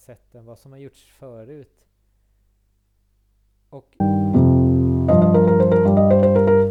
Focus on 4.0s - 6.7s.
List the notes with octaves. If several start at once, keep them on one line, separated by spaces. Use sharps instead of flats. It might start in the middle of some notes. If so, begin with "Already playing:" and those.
Already playing: G2 D#3 G3 G5
F2 C3 F3
G2 F3 D#5
D#5
A#4
A#4
C5
A#4
G2 G3
D#5
C5
C5
A#4
A#4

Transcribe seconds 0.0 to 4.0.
sätt än vad som har gjorts förut. Och